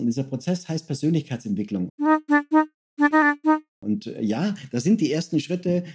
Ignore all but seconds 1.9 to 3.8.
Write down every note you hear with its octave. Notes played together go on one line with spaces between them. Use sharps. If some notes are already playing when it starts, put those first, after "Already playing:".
D4
D#4
D4
D#4
D4
D#4
D4
D#4